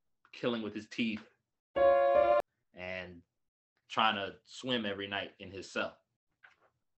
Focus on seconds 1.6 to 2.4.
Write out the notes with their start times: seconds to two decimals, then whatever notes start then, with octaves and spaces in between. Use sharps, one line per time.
1.76 F4 C#5
2.15 D5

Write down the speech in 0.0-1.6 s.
killing with his teeth